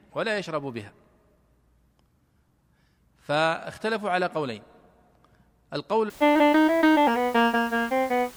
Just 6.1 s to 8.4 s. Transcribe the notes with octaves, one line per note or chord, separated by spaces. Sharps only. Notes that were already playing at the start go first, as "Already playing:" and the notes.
D4
D#4
D4
D#4
E4
D#4
D4
A#3
B3
A#3
A#3
A#3
C4
B3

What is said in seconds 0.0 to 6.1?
ولا يشرب بها. فاختلفوا على قولين. القول